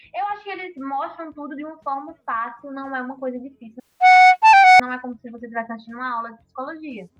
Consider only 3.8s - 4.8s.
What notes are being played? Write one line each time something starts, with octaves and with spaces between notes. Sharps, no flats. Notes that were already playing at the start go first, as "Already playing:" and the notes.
F#5
A5
G5
F#5